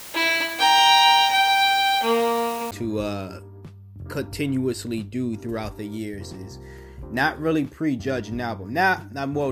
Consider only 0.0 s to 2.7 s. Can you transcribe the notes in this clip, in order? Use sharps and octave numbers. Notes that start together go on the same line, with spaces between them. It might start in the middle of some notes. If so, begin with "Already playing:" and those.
E4
G5 A#5
G5
A#3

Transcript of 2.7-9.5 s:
to uh, continuously do throughout the years. Is not really prejudge an album, not, not well,